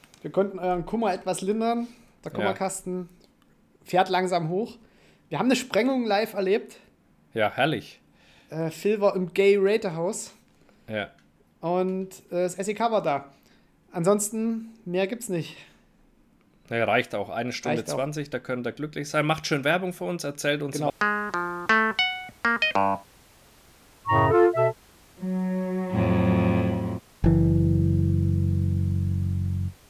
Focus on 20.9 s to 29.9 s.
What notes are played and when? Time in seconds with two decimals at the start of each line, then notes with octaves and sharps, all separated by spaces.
21.01 G#3
21.34 F3
21.69 A3
21.99 F#5
22.45 A#3
22.62 D#5
22.75 G2
24.07 F#2 A2 C#3 A#5 C#6
24.31 F4 A4
24.55 B2 A4 E5
25.18 F#3
25.90 F2 A2
27.24 F#1 E3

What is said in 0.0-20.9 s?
wir konnten euren Kummer etwas lindern. Der Ja. Kummerkasten fährt langsam hoch. Wir haben eine Sprengung live erlebt. Ja, herrlich. Äh, Phil war im Gay Ratehouse Ja. Und äh, das SEK war da. Ansonsten, mehr gibt's nicht. Ja, reicht auch. Eine Stunde Reicht auch. 20, da könnt ihr glücklich sein. Macht schön Werbung für uns, erzählt uns Genau.